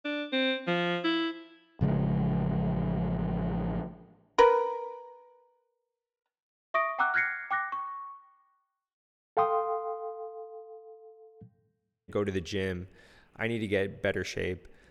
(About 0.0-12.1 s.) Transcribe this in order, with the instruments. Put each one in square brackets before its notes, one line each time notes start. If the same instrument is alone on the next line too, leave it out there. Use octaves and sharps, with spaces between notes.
[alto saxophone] D4
C4
F3
E4
[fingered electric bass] A1 C#3 F3 G#3
[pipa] A#4 B4
[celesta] E5 C#6 D#6 A#6 D7
F#5 G5 A#5 D6 E6 F#6
F6 F#6 G#6 A#6 C7 C#7
G5 D6 F#6 A#6
C#6
[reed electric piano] A4 F5 G5 C6 D#6